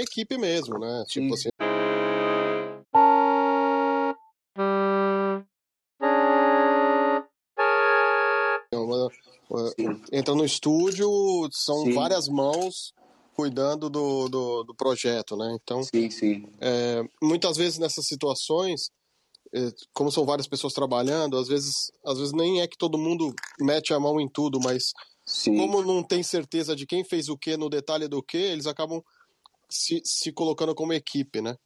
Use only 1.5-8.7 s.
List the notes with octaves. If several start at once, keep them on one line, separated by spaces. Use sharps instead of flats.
C#3 G#3 C4 D#4 E4
C#4 A#4 A5
G3
C#4 D4 G#4 A#5
G#4 A#4 C#5 G#5 A5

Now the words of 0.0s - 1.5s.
em equipe mesmo, né? Tipo Sim.